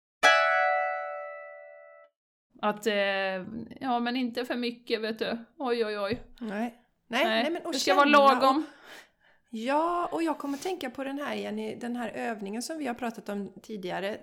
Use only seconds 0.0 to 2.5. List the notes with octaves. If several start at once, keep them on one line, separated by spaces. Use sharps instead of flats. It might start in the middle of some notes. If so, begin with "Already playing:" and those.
D5 E5 F#5 G#5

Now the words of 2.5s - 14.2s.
Att, eh, ja men inte för mycket vet du. Oj oj oj. Nej. Nej, nej, nej men och Det ska vara lagom. Och, ja, och jag kommer tänka på den här, Jenny, den här övningen som vi har pratat om tidigare.